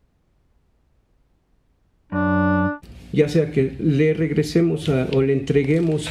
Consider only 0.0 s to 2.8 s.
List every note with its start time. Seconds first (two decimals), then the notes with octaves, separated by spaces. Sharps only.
2.12 F#2 D4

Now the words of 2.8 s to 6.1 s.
Ya sea que le regresemos a, o le entreguemos